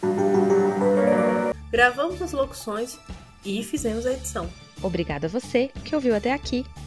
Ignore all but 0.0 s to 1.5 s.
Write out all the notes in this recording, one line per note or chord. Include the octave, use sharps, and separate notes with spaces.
G2 F#4
G2 G4
G2 F#4
F#3 G4
G2
G2 B4
A#3 C#5
D5
F#3
D5
F#3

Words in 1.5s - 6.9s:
gravamos as locuções e fizemos a edição. Obrigada a você que ouviu até aqui.